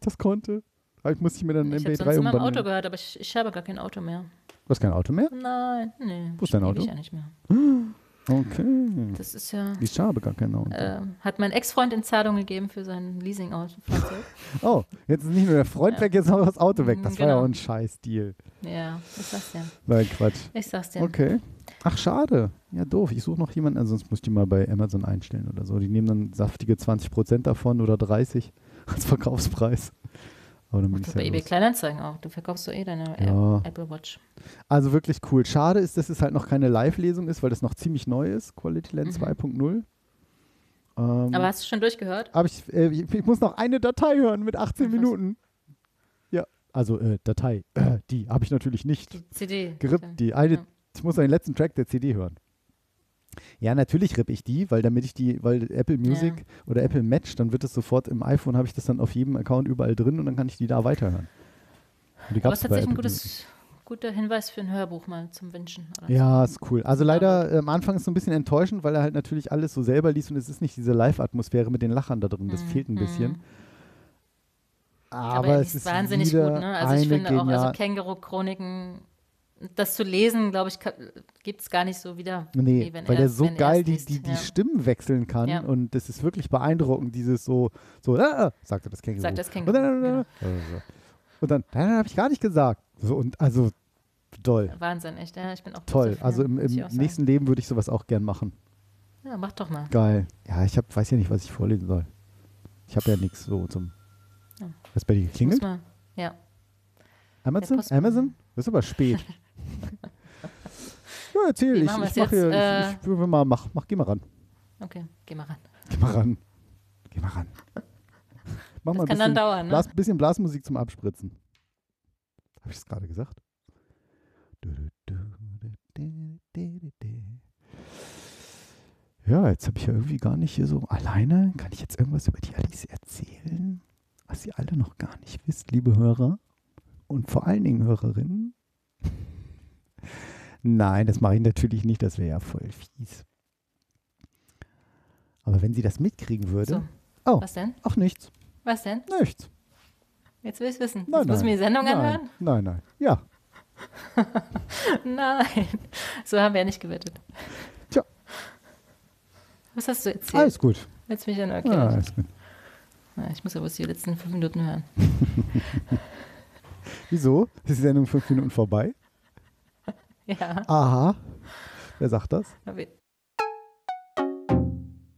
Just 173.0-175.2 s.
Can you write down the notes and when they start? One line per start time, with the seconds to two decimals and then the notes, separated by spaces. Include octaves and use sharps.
173.39 A4 G#5 A5
173.89 F#5
174.17 C#4 F#4 D#5
174.49 E2 G2 B2 F3 C4